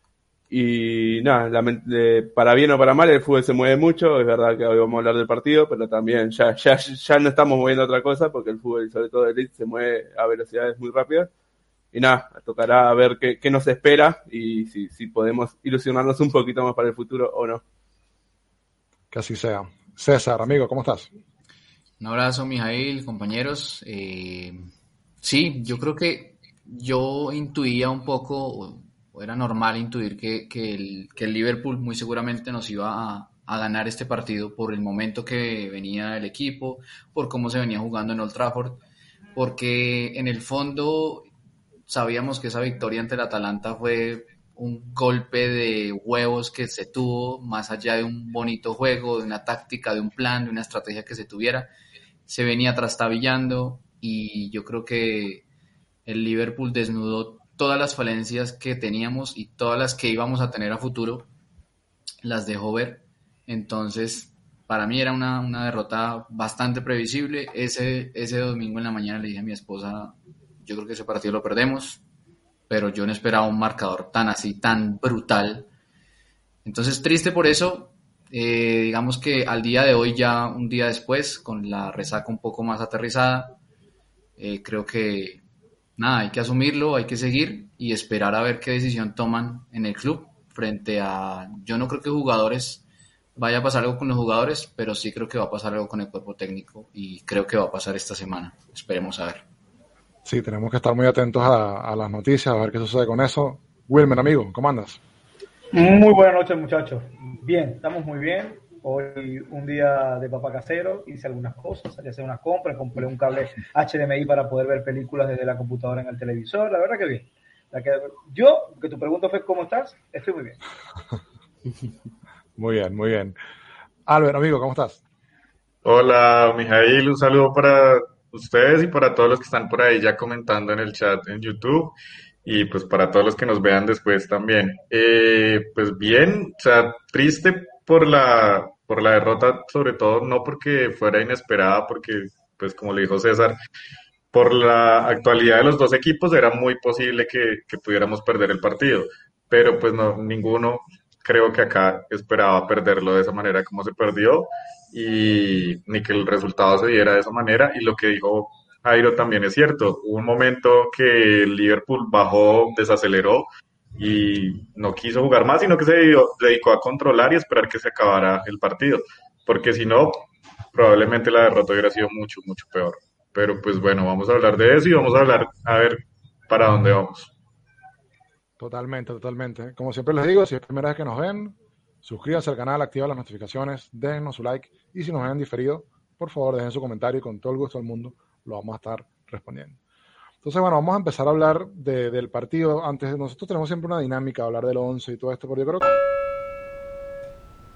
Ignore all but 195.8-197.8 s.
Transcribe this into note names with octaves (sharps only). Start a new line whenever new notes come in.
C#5 E6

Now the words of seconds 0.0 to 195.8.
Y nada, para bien o para mal, el fútbol se mueve mucho. Es verdad que hoy vamos a hablar del partido, pero también ya, ya, ya no estamos moviendo otra cosa porque el fútbol, sobre todo el elite, se mueve a velocidades muy rápidas. Y nada, tocará ver qué, qué nos espera y si, si podemos ilusionarnos un poquito más para el futuro o no. Que así sea. César, amigo, ¿cómo estás? Un abrazo, Mijail, compañeros. Eh, sí, yo creo que yo intuía un poco, era normal intuir que, el, Liverpool muy seguramente nos iba a, ganar este partido por el momento que venía el equipo, por cómo se venía jugando en Old Trafford, porque en el fondo sabíamos que esa victoria ante el Atalanta fue un golpe de huevos que se tuvo, más allá de un bonito juego, de una táctica, de un plan, de una estrategia que se tuviera, se venía trastabillando y yo creo que el Liverpool desnudó todas las falencias que teníamos y todas las que íbamos a tener a futuro, las dejó ver. Entonces, para mí era una, derrota bastante previsible. Ese, ese domingo en la mañana le dije a mi esposa, yo creo que ese partido lo perdemos, pero yo no esperaba un marcador tan así, tan brutal. Entonces, triste por eso. Eh, digamos que al día de hoy, ya un día después, con la resaca un poco más aterrizada, eh, creo que nada, hay que asumirlo, hay que seguir y esperar a ver qué decisión toman en el club frente a, yo no creo que jugadores, vaya a pasar algo con los jugadores, pero sí creo que va a pasar algo con el cuerpo técnico y creo que va a pasar esta semana. Esperemos a ver. Sí, tenemos que estar muy atentos a, las noticias, a ver qué sucede con eso. Wilmer, amigo, ¿cómo andas? Muy buenas noches, muchachos. Bien, estamos muy bien. Hoy un día de papá casero, hice algunas cosas, salí a hacer unas compras, compré un cable HDMI para poder ver películas desde la computadora en el televisor, la verdad que bien. La que, yo, que tu pregunta fue ¿cómo estás? Estoy muy bien. Muy bien, muy bien. Albert, amigo, ¿cómo estás? Hola, Mijail, un saludo para ustedes y para todos los que están por ahí ya comentando en el chat en YouTube y pues para todos los que nos vean después también. Eh, pues bien, o sea, triste por la, por la derrota, sobre todo no porque fuera inesperada, porque pues como le dijo César, por la actualidad de los dos equipos era muy posible que, que pudiéramos perder el partido, pero pues no, ninguno creo que acá esperaba perderlo de esa manera como se perdió y ni que el resultado se diera de esa manera. Y lo que dijo Jairo también es cierto, hubo un momento que Liverpool bajó, desaceleró y no quiso jugar más, sino que se dedicó a controlar y esperar que se acabara el partido, porque si no, probablemente la derrota hubiera sido mucho, mucho peor. Pero pues bueno, vamos a hablar de eso y vamos a hablar a ver para dónde vamos. Totalmente, totalmente. Como siempre les digo, si es la primera vez que nos ven, suscríbanse al canal, activen las notificaciones, déjenos su like y si nos ven diferido, por favor dejen su comentario y con todo el gusto del mundo lo vamos a estar respondiendo. Entonces, bueno, vamos a empezar a hablar del partido. Antes, nosotros tenemos siempre una dinámica, hablar del 11 y todo esto, pero yo creo